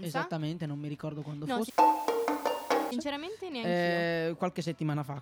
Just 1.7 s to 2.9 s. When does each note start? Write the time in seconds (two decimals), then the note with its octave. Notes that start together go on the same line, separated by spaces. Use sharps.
1.78 D#4 G#5 A5
2.08 A#4
2.28 D4
2.45 D5 A#5
2.70 D#3 G3 C#4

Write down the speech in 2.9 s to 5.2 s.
sinceramente neanche Eh, qualche settimana fa Sì.